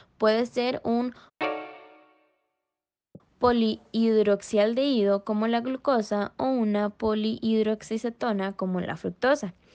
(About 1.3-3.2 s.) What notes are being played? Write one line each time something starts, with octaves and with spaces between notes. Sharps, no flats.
D#4 F#4 A4 C#5 D5 F5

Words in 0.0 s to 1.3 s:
puede ser un